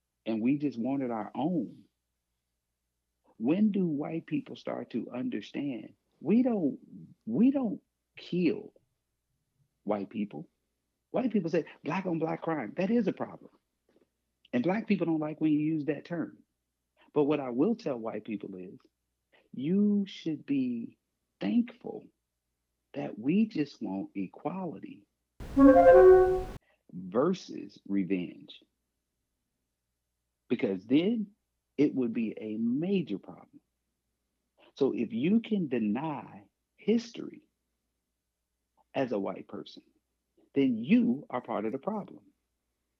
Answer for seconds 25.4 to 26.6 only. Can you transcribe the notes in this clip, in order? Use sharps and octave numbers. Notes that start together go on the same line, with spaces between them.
C#4
C5
F5
C5
F#4